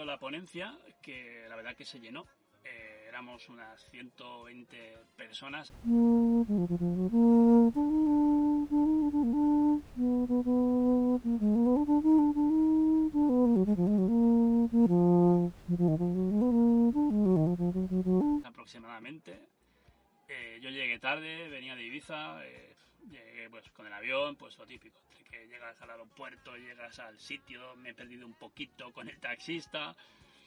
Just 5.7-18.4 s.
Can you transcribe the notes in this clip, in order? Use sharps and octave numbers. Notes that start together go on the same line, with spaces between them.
A#3
G#3
F3
F3
F3
F#3
A#3
D4
D#4
D4
D4
D#4
D4
D4
A#3
D4
B3
B3
B3
A#3
G#3
A#3
B3
D4
D4
D#4
D4
D4
D#4
D4
B3
A#3
F#3
G#3
F3
G#3
F#3
A#3
A#3
F3
F3
F3
D#3
F3
F#3
G#3
B3
A#3
D4
G#3
F#3
D#3
F3
F3
F#3
F#3
F#3
D4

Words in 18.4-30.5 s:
aproximadamente. Eh, yo llegué tarde, venía de Ibiza, eh, llegué pues con el avión, pues lo típico, que llegas al aeropuerto, llegas al sitio, me he perdido un poquito con el taxista